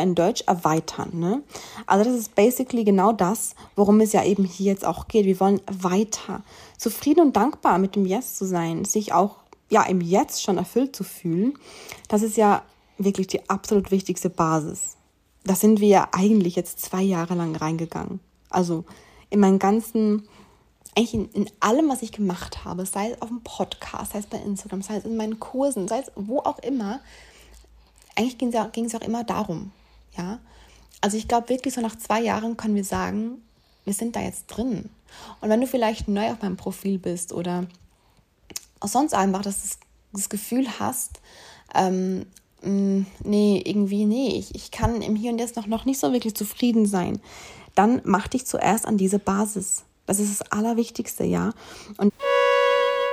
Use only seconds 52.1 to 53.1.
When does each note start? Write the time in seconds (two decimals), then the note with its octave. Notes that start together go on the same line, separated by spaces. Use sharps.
52.22 B4 C#5